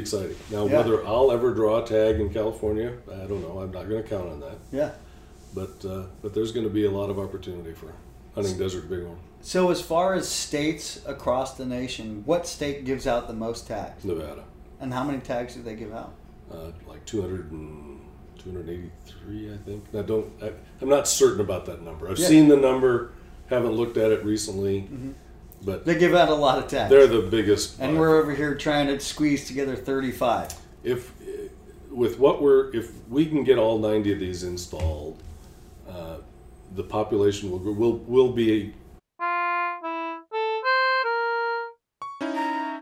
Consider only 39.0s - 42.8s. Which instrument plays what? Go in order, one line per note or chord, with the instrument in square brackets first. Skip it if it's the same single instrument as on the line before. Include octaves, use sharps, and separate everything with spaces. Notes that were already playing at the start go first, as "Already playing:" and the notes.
[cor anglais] F4
E4
A4
C5
A#4
[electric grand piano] C#6
C#4 D#4 E4
[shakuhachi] A#5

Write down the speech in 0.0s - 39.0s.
exciting. Now, Yeah. whether I'll ever draw a tag in California, I don't know. I'm not going to count on that. Yeah. But uh, but there's going to be a lot of opportunity for hunting desert bighorn. So as far as states across the nation, what state gives out the most tags? Nevada. And how many tags do they give out? uh, like 200 and 283, I think. Now, don't I, I'm not certain about that number. I've Yeah. seen the number, haven't looked at it recently, Mm-hmm. but They give out a lot of tags. they're the biggest. and we're over here trying to squeeze together 35. if with what we're if we can get all 90 of these installed, uh, the population will will will be